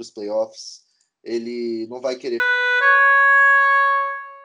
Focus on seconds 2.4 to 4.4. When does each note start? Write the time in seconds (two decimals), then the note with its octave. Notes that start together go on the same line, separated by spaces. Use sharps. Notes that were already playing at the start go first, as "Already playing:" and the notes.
Already playing: B4
2.81 C#5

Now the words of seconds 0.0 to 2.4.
os playoffs. Ele não vai querer